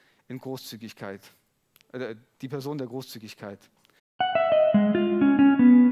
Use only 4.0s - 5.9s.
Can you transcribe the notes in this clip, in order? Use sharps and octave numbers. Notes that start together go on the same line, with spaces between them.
F#5
E5
D#5
G#3
F4
C#4
C#4
B3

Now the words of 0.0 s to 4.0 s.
in Großzügigkeit, äh, die Person der Großzügigkeit.